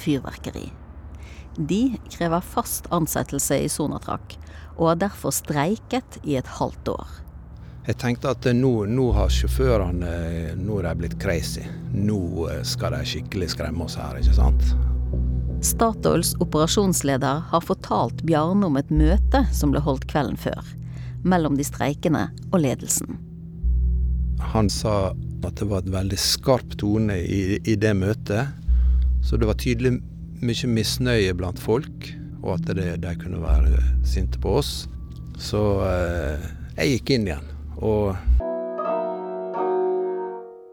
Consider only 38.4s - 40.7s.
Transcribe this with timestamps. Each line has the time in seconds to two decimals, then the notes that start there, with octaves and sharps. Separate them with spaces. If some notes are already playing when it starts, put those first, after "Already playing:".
Already playing: F#3 B3 E4
38.78 D#5
38.85 F#3 A#3 D#4 E5
39.54 F#3 A#3 D#4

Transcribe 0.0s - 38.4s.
fyrverkeri. De krever fast ansettelse i Sonatrak, og har derfor streiket i et halvt år. Jeg tenkte at nå, nå har sjåførene nå er de blitt crazy. Nå skal de skikkelig skremme oss her, ikke sant. Statoils operasjonsleder har fortalt Bjarne om et møte som ble holdt kvelden før, mellom de streikende og ledelsen. Han sa at det var et veldig skarp tone i, i det møtet. Så det var tydelig mye misnøye blant folk, og at det, de kunne være sinte på oss. Så eh, jeg gikk inn igjen og